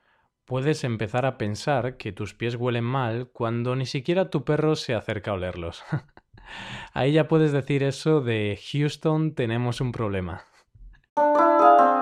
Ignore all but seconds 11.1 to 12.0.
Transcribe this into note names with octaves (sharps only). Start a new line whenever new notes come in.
D4
E4 D5
G#4 F5
C4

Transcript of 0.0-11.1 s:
Puedes empezar a pensar que tus pies huelen mal cuando ni siquiera tu perro se acerca a olerlos. Ahí ya puedes decir eso de Houston tenemos un problema.